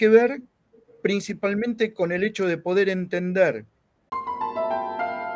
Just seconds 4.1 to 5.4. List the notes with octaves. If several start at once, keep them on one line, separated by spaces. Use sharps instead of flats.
C6
B5
A5
E5
G5
F5